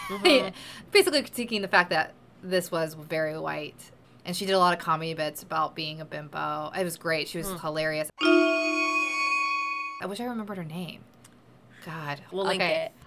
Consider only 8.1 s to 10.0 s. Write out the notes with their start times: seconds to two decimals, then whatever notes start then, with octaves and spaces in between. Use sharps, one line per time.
8.21 D#4 F4 E5 C#6 D#7